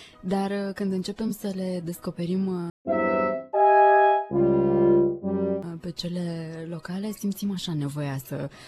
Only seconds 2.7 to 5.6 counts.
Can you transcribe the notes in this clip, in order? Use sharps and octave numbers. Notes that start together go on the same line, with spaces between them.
E2 G2 F#3 C4 E4 E5
G4 D#5 E5 G#5
C#2 G3 F4
F#2 G3